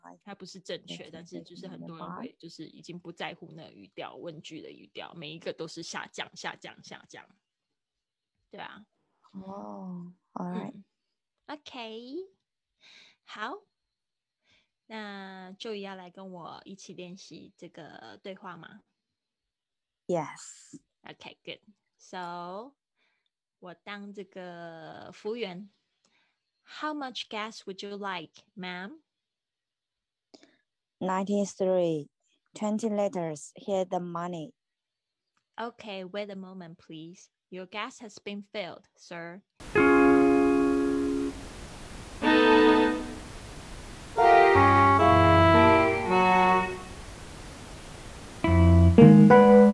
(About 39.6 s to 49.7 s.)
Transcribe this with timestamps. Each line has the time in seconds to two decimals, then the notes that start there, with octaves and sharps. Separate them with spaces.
39.75 C#4 F4 G#4
42.24 A3 B3 D#4 A4 A5
44.18 F4 G4 A4 A#4 D#5 F5 F#5
44.55 G2 C#4
44.99 F#2 A#2 E3 E4 G#4 F5 C#6
45.54 A#2 A#3 G4 A#4 A5
46.08 F#3 F#4
48.44 F2 E4
48.98 D#3 G#3 A#3
49.30 G#3 B4 D5 F#5 B5